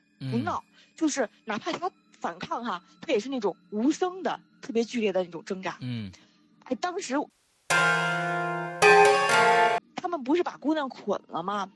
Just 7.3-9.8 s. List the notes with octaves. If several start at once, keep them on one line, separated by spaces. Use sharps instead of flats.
E3 F4 A#4 C5
F3 G#4 G5 A5
C#5
F3 A3 A#3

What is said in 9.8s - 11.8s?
他们不是把姑娘捆了吗？